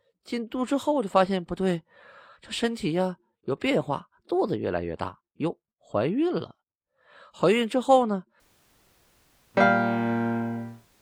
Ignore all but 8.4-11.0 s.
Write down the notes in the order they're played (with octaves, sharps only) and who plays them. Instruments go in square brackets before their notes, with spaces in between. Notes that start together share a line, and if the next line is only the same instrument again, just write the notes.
[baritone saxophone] A#2 [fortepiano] G3 F5